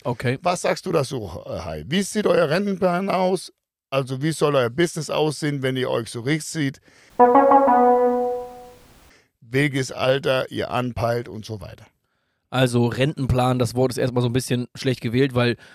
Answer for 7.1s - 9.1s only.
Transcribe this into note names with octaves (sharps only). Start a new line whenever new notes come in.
B3
C#4
C#4
B3